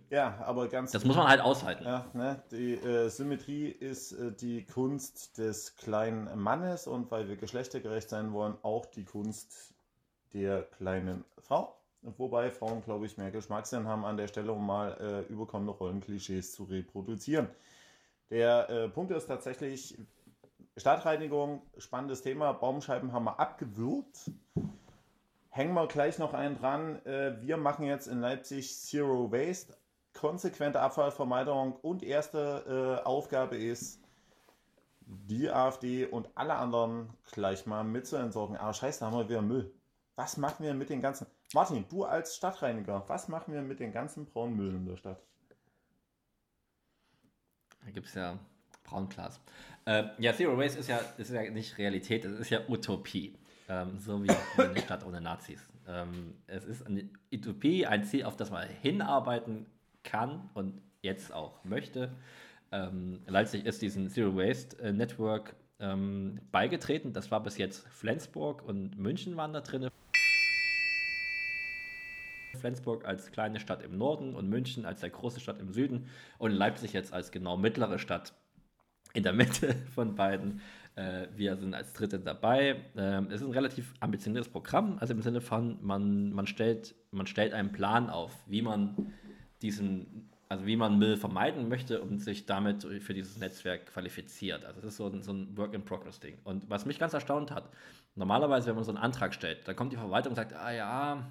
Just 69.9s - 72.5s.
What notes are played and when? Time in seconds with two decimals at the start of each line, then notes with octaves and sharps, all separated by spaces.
70.14 B6 D7 E7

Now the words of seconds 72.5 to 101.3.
Flensburg als kleine Stadt im Norden und München als der große Stadt im Süden und Leipzig jetzt als genau mittlere Stadt in der Mitte von beiden. Äh, wir sind als Dritte dabei. Ähm, es ist ein relativ ambitioniertes Programm, also im Sinne von, man, man, stellt, man stellt einen Plan auf, wie man diesen, also wie man Müll vermeiden möchte und sich damit für dieses Netzwerk qualifiziert. Also es ist so ein, so ein Work-in-Progress-Ding. Und was mich ganz erstaunt hat, normalerweise, wenn man so einen Antrag stellt, dann kommt die Verwaltung und sagt, ah ja,